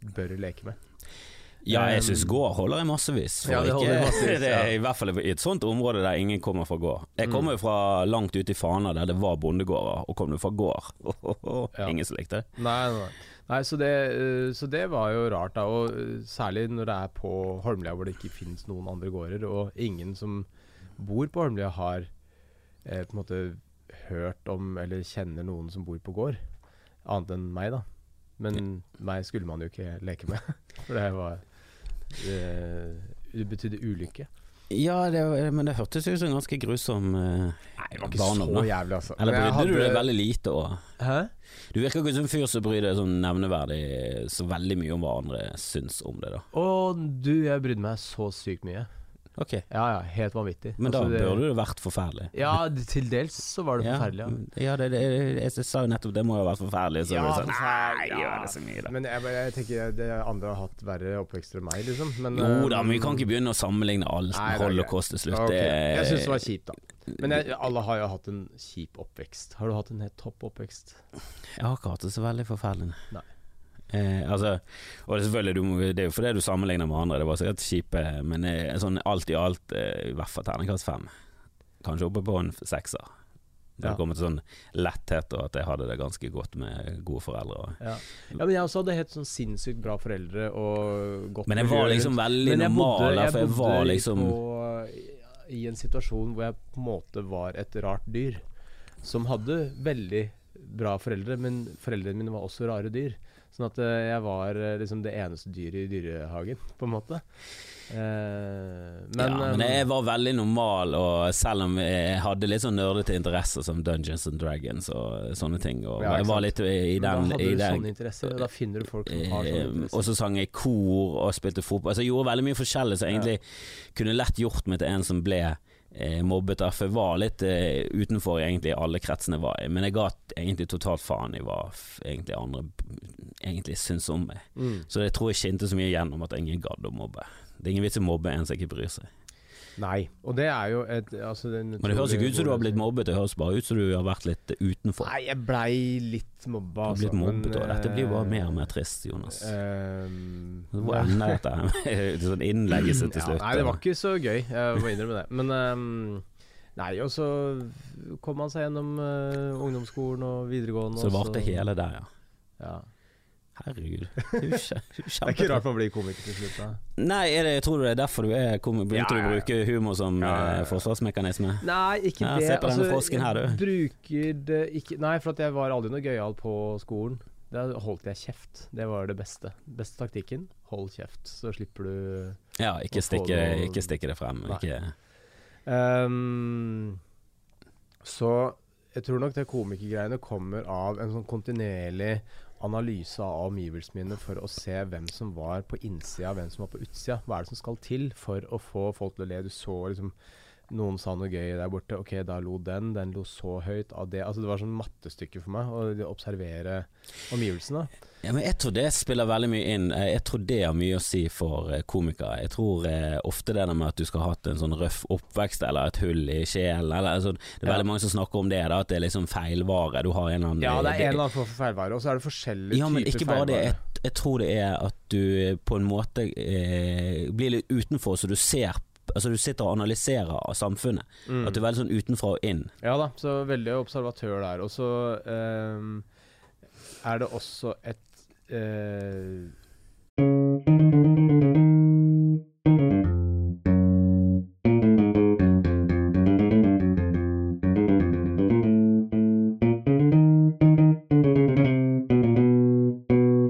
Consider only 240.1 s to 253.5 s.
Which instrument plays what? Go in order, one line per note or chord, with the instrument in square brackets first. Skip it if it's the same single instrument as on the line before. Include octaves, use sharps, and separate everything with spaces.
[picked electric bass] C#3
D#3
D#3
D3
D#3
D#3
D3
C#3
D#3
D#3
C#3
G2
F2
F#2
A#2
A2
G#2
G#2
F#2
F2
F2
F#2
G2
G#2
A2
G2
F#2
F2
F2
F#2
G#2
G2
F2
F2
F2
G2
A#2
A2
A2
A#2
C#3
D3
D#3
D#3
D#3
D3
C#3
C#3
C3
C#3
C3
B2
A#2
B2
B2